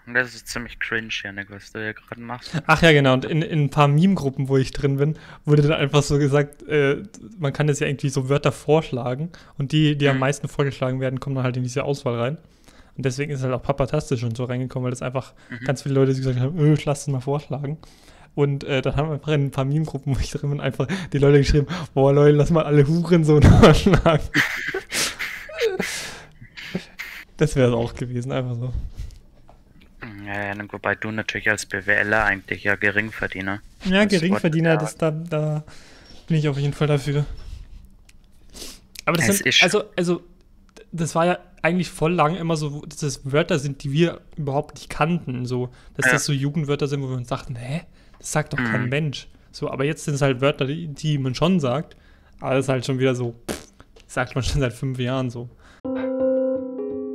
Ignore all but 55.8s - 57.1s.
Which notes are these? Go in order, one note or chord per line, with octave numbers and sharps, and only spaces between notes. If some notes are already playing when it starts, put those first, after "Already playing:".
C4 B4
B4
C5
C4 C5
B4
C4 B4
G#4
C4